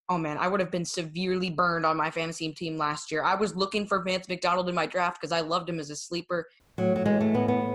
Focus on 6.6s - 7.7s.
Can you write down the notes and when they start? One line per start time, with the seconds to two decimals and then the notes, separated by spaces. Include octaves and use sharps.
6.78 A2 F#3
6.96 F#3
7.06 E3 G#3
7.21 A3
7.34 A2 B3
7.48 B3